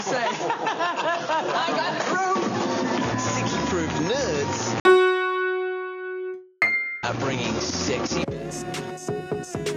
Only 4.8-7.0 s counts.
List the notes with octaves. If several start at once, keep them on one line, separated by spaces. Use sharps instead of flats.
F#4
C7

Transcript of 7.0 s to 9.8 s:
are bringing sexy.